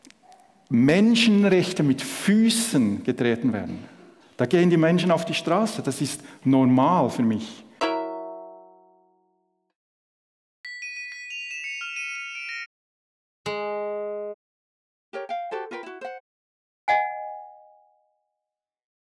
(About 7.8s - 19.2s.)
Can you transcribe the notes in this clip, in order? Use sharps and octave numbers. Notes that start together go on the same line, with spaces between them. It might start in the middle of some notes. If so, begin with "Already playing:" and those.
F#3 E4 A#4 E5
B6
D#7
D#7
B6
F7
E7
C#7
F6
D#7
D#7
D7
A#6
G#3
G4 A#4 C#5
F5 G5
F#4 G4 A4 C5
F4 A#4 B4 G5
E4 F#4
C5 F#5
D#5 F#5 G#5